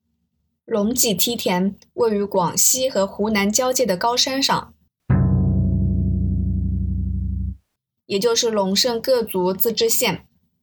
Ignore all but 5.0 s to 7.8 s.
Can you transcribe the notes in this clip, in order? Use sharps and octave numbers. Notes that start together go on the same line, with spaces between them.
C2 F#2 B2 D3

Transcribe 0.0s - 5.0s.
龙脊梯田位于广西和湖南交界的高山上，